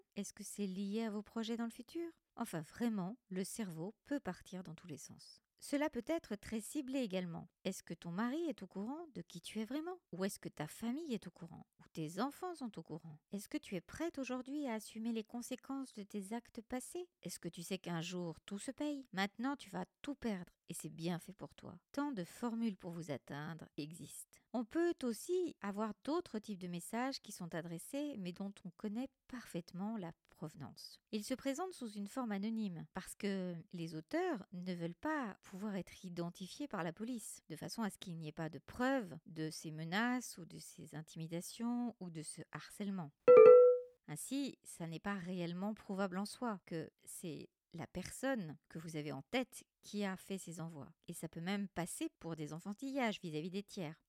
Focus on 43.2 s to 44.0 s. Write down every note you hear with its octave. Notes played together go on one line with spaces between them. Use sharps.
B4
A4
B4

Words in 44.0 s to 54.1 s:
Ainsi, ça n'est pas réellement prouvable en soi que c'est la personne que vous avez en tête qui a fait ces envois. Et ça peut même passer pour des enfantillages vis-à-vis des tiers.